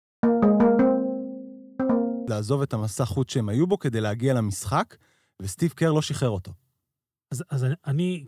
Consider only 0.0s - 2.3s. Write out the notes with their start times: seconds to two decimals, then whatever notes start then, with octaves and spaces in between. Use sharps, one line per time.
0.23 A#3
0.42 G#3
0.60 A#3
0.79 C4
1.80 C4
1.89 A#3